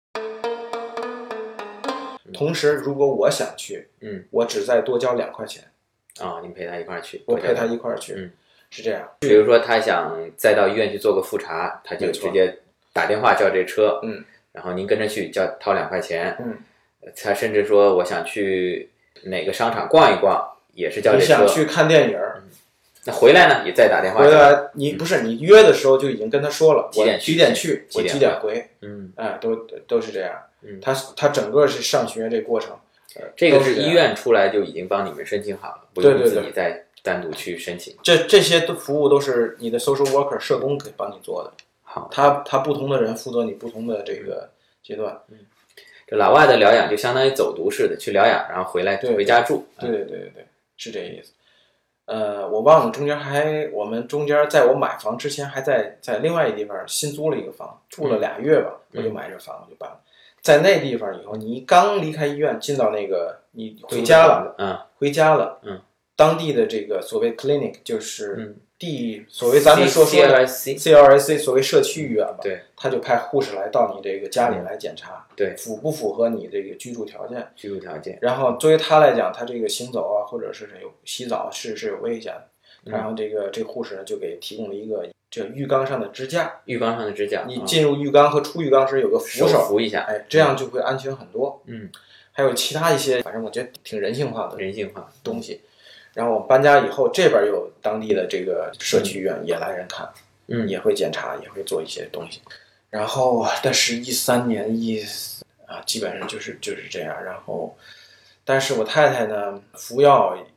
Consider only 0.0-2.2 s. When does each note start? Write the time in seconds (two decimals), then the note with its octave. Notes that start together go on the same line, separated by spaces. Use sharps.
0.15 A3
0.44 A#3
0.73 A#3
0.97 A#3
1.03 B3
1.31 A3
1.59 G#3
1.84 C#4
1.88 C4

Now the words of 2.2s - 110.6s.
同时，如果我想去，嗯。我只再多交两块钱，啊，你陪他一块儿去，我陪他一块儿去，嗯。是这样。比如说他想再到医院去做个复查，他就直接打电话叫这车，嗯，然后您跟着去，交掏两块钱，嗯。呃，他甚至说我想去哪个商场逛一逛，也是叫你这车，想去看电影儿，那回来呢也再打电话回，来你不是你约的时候就已经跟他说了，几点去几点去，我几点回，嗯，哎，都都是这样嗯。他他整个是上学这过程，呃这个是医院出来就已经帮你们申请好了，不用自己再单独去申请。这这些都服务都是你的 social worker 社工给帮你做的。好，他他不同的人负责你不同的这个阶段。嗯这老外的疗养就相当于走读似的，去疗养，然后回来对回家住。对对对对对，是这意思。呃，我忘了中间还我们中间在我买房之前还在在另外一地方新租了一个房，住了俩月吧，嗯我就买这房子就搬了。在那地方以后，你刚离开医院进到那个你回家了，嗯，回家了，嗯，当地的这个所谓 clinic 就是嗯地所谓咱们说说的 CRC，CRSC 所谓社区医院吧，对，他就派护士来到你这个家里来检查，对符不符合你这个居住条件。居住条件。然后作为他来讲，他这个行走啊，或者是有洗澡是是有危险的。嗯然后这个这个护士呢，就给提供了一个这浴缸上的支架，浴缸上的支架，你啊进入浴缸和出浴缸时有个扶手手，扶一下，哎，这样就会安全很多。嗯，还有其他一些，反正我觉得挺人性化的人性化。东西。然后我们搬家以后，这边有当地的这个社区医院也来人看，嗯也会检查，也会做一些东西。然后，但是一三年一啊，基本上就是就是这样。然后，但是我太太呢，服药